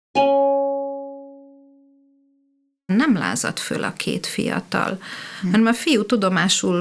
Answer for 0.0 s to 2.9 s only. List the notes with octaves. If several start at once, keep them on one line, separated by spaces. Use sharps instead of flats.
C#4 G#5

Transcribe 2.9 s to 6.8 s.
nem lázad föl a két fiatal, hmm. hanem a fiú tudomásul